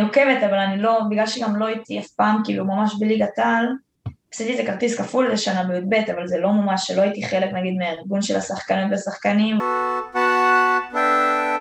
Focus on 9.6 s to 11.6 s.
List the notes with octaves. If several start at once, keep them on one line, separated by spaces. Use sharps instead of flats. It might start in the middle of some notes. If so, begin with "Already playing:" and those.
Already playing: B3 F#4 A4
B3 F#4 B4 F#5 A5
B3 D4 A4 E5 G5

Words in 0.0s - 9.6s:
עוקבת, אבל אני לא, בגלל שגם לא הייתי אף פעם, כאילו ממש בליגת העל, עשיתי איזה כרטיס כפול איזה שנה בי"ב, אבל זה לא ממש, שלא הייתי חלק נגיד מהארגון של השחקנים והשחקנים